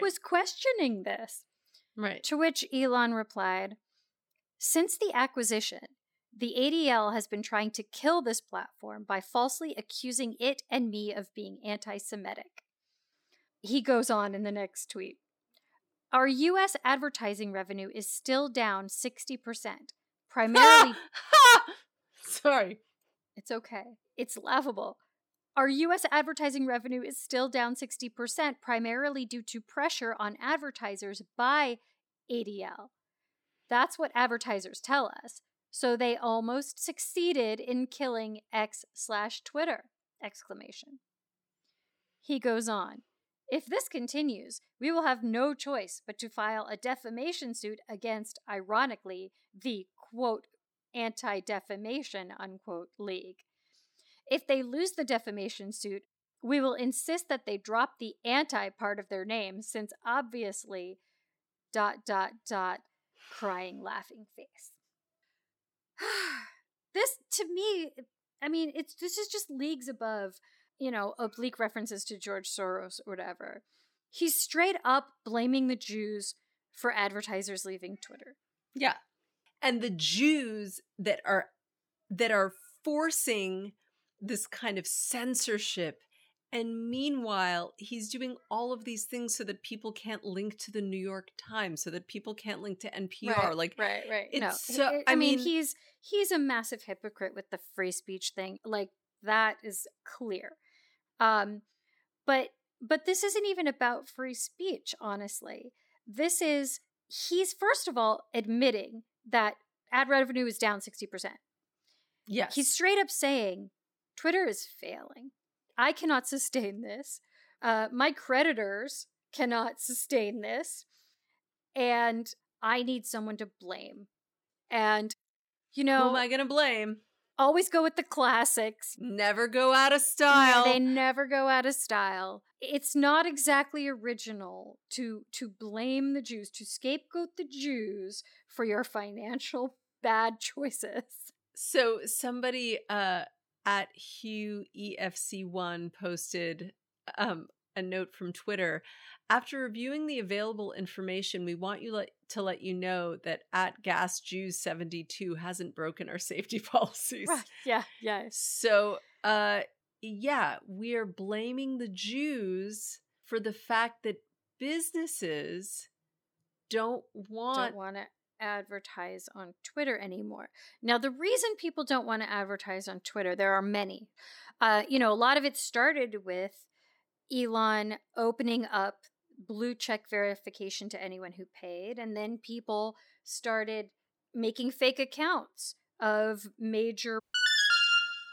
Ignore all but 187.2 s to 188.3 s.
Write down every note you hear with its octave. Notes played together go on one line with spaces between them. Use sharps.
F#6
A6
G#6
F6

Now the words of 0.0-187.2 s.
was questioning this? Right. To which Elon replied, Since the acquisition, the ADL has been trying to kill this platform by falsely accusing it and me of being anti Semitic. He goes on in the next tweet. Our US advertising revenue is still down 60%, primarily Sorry. It's okay. It's laughable. Our US advertising revenue is still down 60%, primarily due to pressure on advertisers by ADL. That's what advertisers tell us. so they almost succeeded in killing X slash Twitter! Exclamation. He goes on. If this continues, we will have no choice but to file a defamation suit against, ironically, the quote anti defamation unquote league. If they lose the defamation suit, we will insist that they drop the anti part of their name, since obviously, dot, dot, dot, crying, laughing face. this, to me, I mean, it's this is just leagues above, you know, oblique references to George Soros or whatever. He's straight up blaming the Jews for advertisers leaving Twitter. Yeah. And the Jews that are that are forcing this kind of censorship and meanwhile, he's doing all of these things so that people can't link to the New York Times, so that people can't link to NPR. Right, like, right, right. It's no, so. I, I, mean, mean, he's he's a massive hypocrite with the free speech thing. Like that is clear. Um, but but this isn't even about free speech. Honestly, this is he's first of all admitting that ad revenue is down sixty percent. yes, He's straight up saying Twitter is failing. I cannot sustain this. Uh, my creditors cannot sustain this. And I need someone to blame. And, you know. Who am I going to blame? always go with the classics. Never go out of style. They never go out of style. It's not exactly original to to blame the Jews, to scapegoat the Jews for your financial bad choices. So somebody uh at Hugh EFC1 posted um a note from Twitter. After reviewing the available information, we want you let, to let you know that at Gas Jews 72 hasn't broken our safety policies. Right. Yeah, yeah. So, uh yeah, we are blaming the Jews for the fact that businesses don't want don't want to advertise on Twitter anymore. Now, the reason people don't want to advertise on Twitter, there are many. Uh, you know, a lot of it started with Elon opening up blue check verification to anyone who paid, and then people started making fake accounts of major